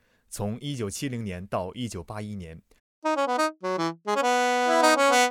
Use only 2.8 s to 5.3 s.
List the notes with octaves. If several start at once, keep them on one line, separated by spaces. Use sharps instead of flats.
D#4
C#4
B3
D#4
F#3
E3
G#3
C#4
B3
E4
D#4
C#4
B3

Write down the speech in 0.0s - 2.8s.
从1970年到1981年，